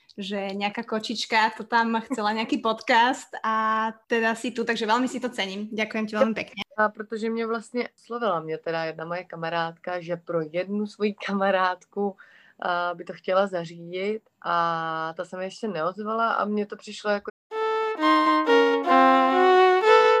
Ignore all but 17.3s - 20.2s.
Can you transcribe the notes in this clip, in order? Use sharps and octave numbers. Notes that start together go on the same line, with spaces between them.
A4
D#4 C6
C#4 A#4
C4 F4
F#4
A4 B4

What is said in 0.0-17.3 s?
že nejaká kočička to tam chcela nejaký podcast a teda si tu, takže veľmi si to cením. Ďakujem ti veľmi pekne. A protože mě vlastně slovila mě teda jedna moje kamarádka, že pro jednu svoji kamarádku by to chtěla zařídit a ta se mi ještě neozvala a mně to přišlo jako